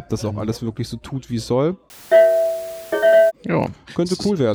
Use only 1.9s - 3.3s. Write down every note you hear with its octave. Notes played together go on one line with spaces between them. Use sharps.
F#4 A#4 C#5 E5
E4 G#4 C#5 D#5
C#5 E5
C#5 E5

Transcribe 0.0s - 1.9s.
ob das auch alles wirklich so tut, wie es soll.